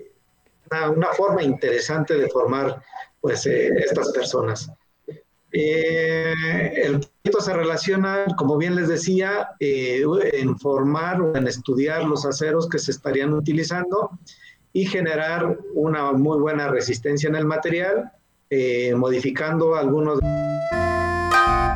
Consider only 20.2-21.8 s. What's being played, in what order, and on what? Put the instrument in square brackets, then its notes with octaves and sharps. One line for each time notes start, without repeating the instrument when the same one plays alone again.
[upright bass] D3 [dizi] E5
[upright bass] F#1 F2 [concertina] F4
[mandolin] D#5 G5 [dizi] D#6
[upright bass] D#1 B1 [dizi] F#5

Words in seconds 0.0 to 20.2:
una, forma interesante de formar pues estas personas. el proyecto se relaciona, como bien les decía, en formar o en estudiar los aceros que se estarían utilizando y generar una muy buena resistencia en el material eh, modificando algunos